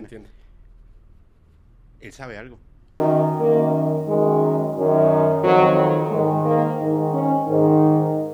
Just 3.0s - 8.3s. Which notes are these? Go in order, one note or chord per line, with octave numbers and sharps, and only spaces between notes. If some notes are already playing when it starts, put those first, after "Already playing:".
Already playing: F#2 D#3
F#2 D#3 A#3
F#2 D#3 G#3
F#2 D#3
F2 D#3 F#3
G#2 D#3 G#3
A#3
G#2 D#3
C#4
G#2 D#3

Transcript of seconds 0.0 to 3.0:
Entiende. Él sabe algo.